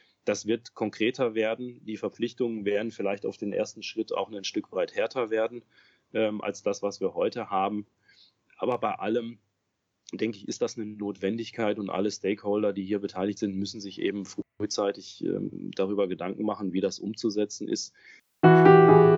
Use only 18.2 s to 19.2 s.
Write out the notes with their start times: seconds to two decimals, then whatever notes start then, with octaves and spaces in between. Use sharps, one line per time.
18.43 E3 F#4
18.65 E3 G4
18.88 E3 G#4